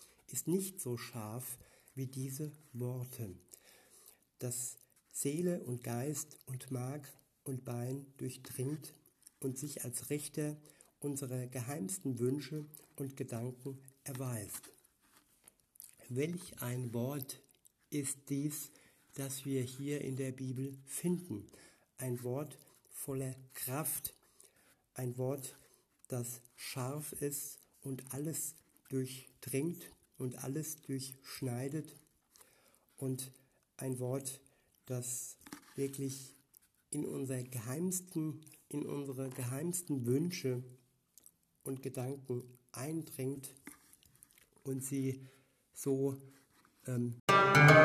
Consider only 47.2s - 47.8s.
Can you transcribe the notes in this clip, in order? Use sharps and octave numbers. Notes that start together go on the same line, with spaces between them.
G3
D3
D#3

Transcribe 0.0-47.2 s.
ist nicht so scharf wie diese Worte, das Seele und Geist und Mark und Bein durchdringt und sich als Richter unserer geheimsten Wünsche und Gedanken erweist. Welch ein Wort ist dies, das wir hier in der Bibel finden. Ein Wort voller Kraft, ein Wort, das scharf ist und alles durchdringt und alles durchschneidet und ein Wort, das wirklich in unser geheimsten, in unsere geheimsten Wünsche und Gedanken eindringt und sie so ähm,